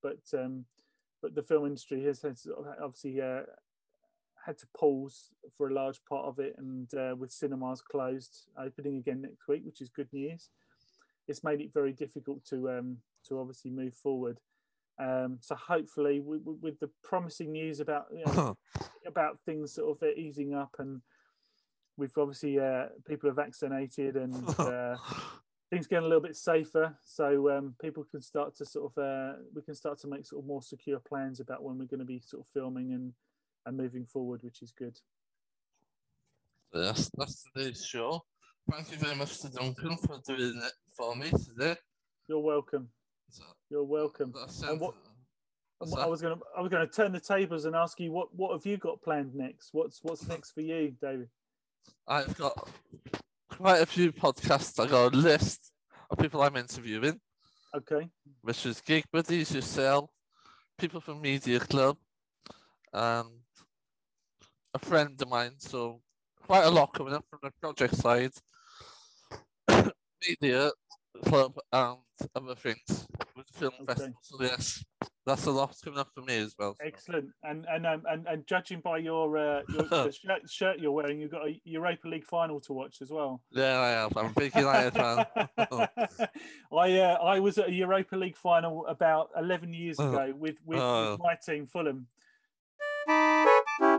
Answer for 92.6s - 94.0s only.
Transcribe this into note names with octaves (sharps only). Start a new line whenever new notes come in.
D5
D#4 A5 B5 D6
A4 B4 C#5 G#5
A5 D6
C#4 E4 G4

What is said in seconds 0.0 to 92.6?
But um, but the film industry has, has obviously uh, had to pause for a large part of it, and uh, with cinemas closed, opening again next week, which is good news. It's made it very difficult to um, to obviously move forward. Um, so hopefully, with, with the promising news about you know, about things sort of easing up, and we've obviously uh, people are vaccinated and uh, things getting a little bit safer, so um, people can start to sort of uh, we can start to make sort of more secure plans about when we're going to be sort of filming and and moving forward, which is good. yes, that's today's show. Thank you very much to Duncan for doing it for me today. You're welcome. So, You're welcome. And what- And I was gonna I was gonna turn the tables and ask you what what have you got planned next? What's what's next for you, David? I've got quite a few podcasts. I got a list of people I'm interviewing, Okay. which is Gig Buddies, Yourself, people from Media Club, and a friend of mine. So quite a lot coming up from the project side, Media Club, and other things with the film Okay. festival. So yes, that's a lot coming up for me as well. Excellent. And and um, and, and judging by your uh, your shirt, shirt you're wearing, you've got a Europa League final to watch as well. Yeah, I have. I'm a big United fan. I uh, I was at a Europa League final about eleven years Oh. ago with with, Oh. with my team Fulham.